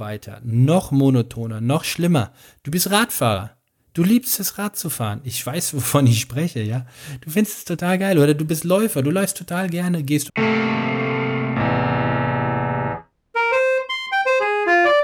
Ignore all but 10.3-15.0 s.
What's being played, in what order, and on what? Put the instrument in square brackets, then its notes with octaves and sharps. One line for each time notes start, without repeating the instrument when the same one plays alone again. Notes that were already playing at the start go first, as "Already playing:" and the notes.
[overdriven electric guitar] C3 A#3 [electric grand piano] A3
[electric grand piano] A1 E2
[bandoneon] A#4
C5
C6
G5
C5
G#4
F4
D5